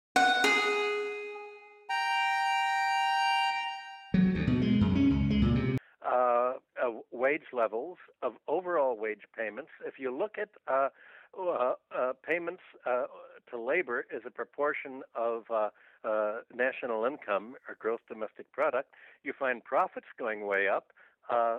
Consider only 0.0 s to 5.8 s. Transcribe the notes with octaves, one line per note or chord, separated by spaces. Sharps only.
F#5
G#4
G5 A#5
F#3
D2
B2
G#3
F#2
C#4
C#2
G#3
A#2
C3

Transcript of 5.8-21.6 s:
uh, of wage levels, of overall wage payments. If you look at uh, uh, uh payments uh, to labor is a proportion of uh, national income or gross domestic product, you find profits going way up.